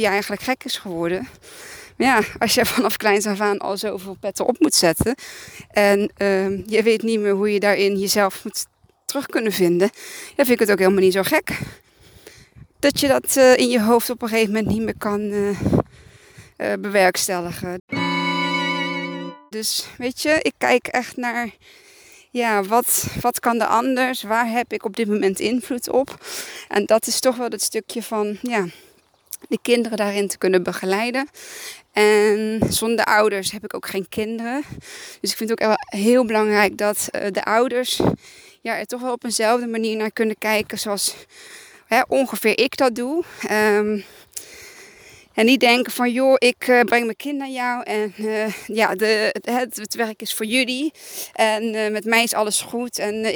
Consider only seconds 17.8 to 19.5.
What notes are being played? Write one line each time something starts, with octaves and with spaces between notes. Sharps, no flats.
F3 C#4 D4 B5 C#7